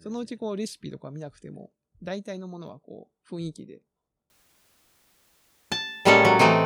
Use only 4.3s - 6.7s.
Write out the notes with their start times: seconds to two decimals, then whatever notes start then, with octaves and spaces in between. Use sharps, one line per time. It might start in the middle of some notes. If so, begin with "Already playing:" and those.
5.72 A5
6.05 A2 G3 G#3 A#3 C#4 A4
6.25 F#3
6.39 E3 A3 C4 D#4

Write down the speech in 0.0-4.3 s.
そのうちこう、レシピとか見なくても、大体のものはこう、雰囲気で、